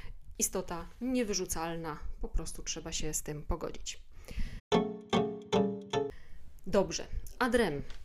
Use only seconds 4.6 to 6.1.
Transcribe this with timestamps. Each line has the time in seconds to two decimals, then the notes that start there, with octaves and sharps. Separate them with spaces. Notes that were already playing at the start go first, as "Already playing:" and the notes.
4.72 C#3 F#3 A3 A4
5.13 C#3 F#3 A3 G4
5.53 C#3 G3 A4
5.93 C#3 A4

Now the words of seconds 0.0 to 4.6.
istota niewyrzucalna, po prostu trzeba się z tym pogodzić.